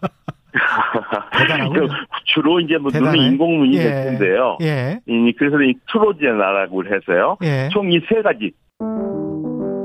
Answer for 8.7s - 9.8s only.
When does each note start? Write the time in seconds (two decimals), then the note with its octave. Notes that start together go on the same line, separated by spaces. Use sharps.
8.80 A3
8.96 G3
9.12 D#3
9.28 D#3
9.44 B3
9.59 G3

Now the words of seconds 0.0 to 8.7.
대단하군요. 주로 이제 뭐 대단해. 인공눈이 예. 될 텐데요. 예. 이 그래서 이 트로지아나라고 해서요. 예. 총이 세 가지,